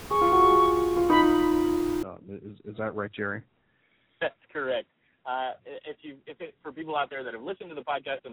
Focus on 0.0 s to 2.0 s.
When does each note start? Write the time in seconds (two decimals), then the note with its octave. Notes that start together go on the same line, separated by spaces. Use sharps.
0.10 G#4 C#6
0.21 F4
0.32 F#4
0.43 G#4
0.96 F4
1.10 D#4 B5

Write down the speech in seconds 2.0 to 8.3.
is, is that right, Gerry? That's correct. if you, if it, for people out there that have listened to the podcast in